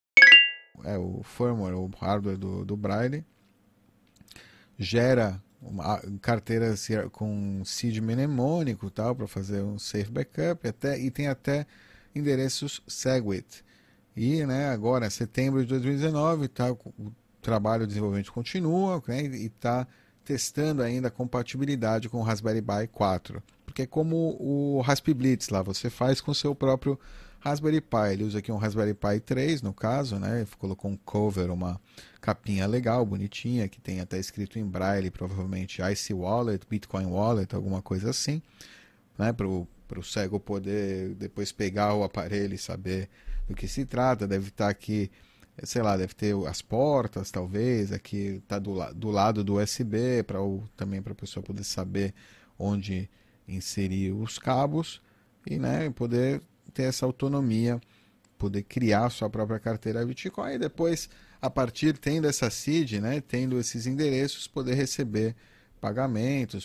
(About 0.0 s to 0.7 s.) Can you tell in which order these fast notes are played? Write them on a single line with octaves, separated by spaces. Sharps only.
C#7 G#6 B6 F7